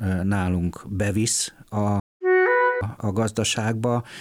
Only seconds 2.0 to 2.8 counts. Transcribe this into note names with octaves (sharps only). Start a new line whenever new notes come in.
F#4
B4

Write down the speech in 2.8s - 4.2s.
a gazdaságba,